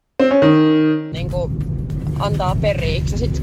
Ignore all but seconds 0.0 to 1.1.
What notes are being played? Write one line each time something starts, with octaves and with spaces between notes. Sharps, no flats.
C4
C#4
D#3